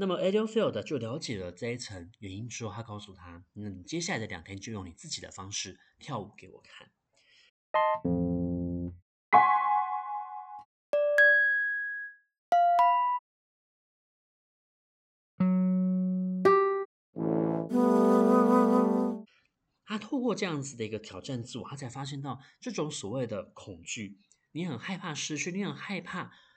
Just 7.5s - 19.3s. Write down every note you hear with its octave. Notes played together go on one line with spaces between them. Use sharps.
D#5 A5 C6
A1 F2
F#5 G#5 C6 C#6 B6
D5
G#6
F5
B5
F#3
G4
A1 D2 E3
G3 A3 B3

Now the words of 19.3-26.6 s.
他透过这样子的一个挑战自我，他才发现到这种所谓的恐惧，你很害怕失去，你很害怕